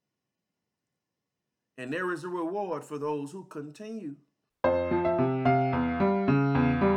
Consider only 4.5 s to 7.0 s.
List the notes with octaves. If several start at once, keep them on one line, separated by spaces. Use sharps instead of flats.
F2 C5
F3
E5
C3
C3 F5
E2
G3
C#3
E2
G3